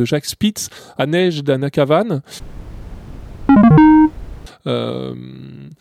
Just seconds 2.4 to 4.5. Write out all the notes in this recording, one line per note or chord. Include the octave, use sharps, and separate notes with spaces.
C#4
G#3
A#3
D#3
D#4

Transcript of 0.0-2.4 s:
Jacques Spitz, à Neige d'Anna Cavan.